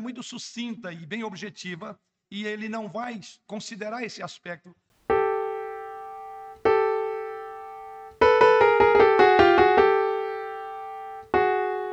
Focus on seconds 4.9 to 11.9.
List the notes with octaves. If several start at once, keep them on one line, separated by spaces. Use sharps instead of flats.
G4 A4
G4 A4
A4 B4
A4 B4
G#4 A#4
G#4 A#4
G#4
G4 A4
F#4 G#4
F4 G4
F#4 G#4
G4 A4
F#4 G#4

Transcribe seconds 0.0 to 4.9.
muito sucinta e bem objetiva, e ele não vai considerar esse aspecto.